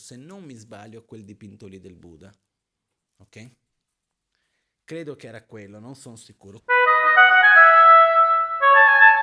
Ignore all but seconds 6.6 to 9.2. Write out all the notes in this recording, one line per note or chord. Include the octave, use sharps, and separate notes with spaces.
B4
D#5
D#5
F#5
F#5
G#5
E5
C#5
A5
G#5
A5